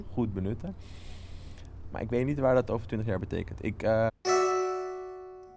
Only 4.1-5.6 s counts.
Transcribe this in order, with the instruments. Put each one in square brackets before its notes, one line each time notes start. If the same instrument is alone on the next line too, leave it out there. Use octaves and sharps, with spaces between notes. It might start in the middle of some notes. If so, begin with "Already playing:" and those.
[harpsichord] F#4 D5 E5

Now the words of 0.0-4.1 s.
goed benutten. Maar ik weet niet waar dat over 20 jaar betekent. Ik